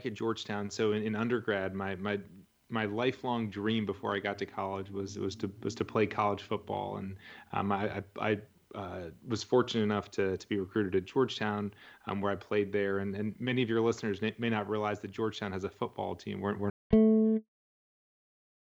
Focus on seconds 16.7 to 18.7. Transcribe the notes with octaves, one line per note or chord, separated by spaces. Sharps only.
A3